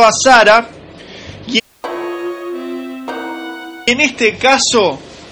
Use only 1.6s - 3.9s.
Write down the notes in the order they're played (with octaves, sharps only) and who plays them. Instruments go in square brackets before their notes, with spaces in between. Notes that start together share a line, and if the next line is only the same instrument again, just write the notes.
[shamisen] A3 E4 [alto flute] F4 [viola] C#5 D#5
[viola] C4 E5
[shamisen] A#3 D#4 [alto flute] E4 [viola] F#5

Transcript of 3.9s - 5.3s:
en este caso